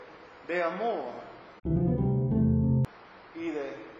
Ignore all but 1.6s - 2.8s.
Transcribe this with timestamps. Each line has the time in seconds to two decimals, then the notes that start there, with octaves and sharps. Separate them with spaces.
1.65 D2 E3
1.69 C3
1.76 F3
1.88 B3
1.98 D2 C3 G3
2.30 E2 C3 A3
2.63 C3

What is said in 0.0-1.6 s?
de amor